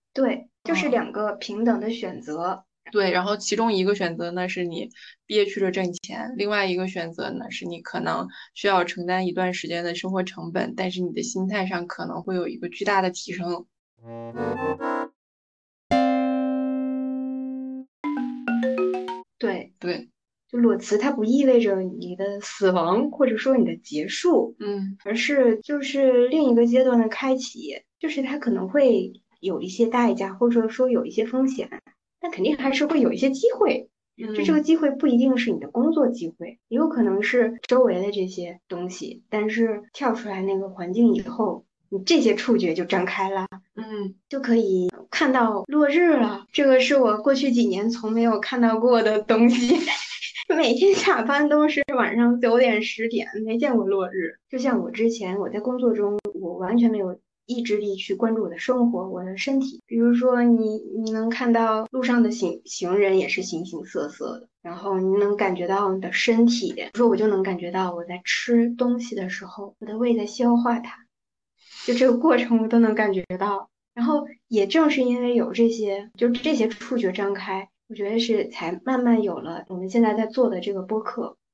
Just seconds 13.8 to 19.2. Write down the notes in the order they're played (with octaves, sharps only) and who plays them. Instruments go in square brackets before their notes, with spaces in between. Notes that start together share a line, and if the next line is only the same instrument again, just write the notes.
[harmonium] A#2
G2 D3 A#3 B3 F#4
F#2 D#3 C4 A5
C4 D4 E4 A#4 C#5
[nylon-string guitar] C4 D5 F5
[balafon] D4
B3
A#3
C5
F#4
F#5
A#5